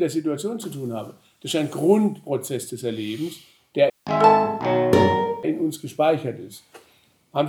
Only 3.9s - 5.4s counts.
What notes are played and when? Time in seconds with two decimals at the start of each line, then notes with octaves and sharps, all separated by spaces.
4.07 G#1 G#3 E5
4.20 A4 A5
4.61 B1 D#3 F#3
4.93 A#4 D5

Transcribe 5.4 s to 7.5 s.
in uns gespeichert ist. Haben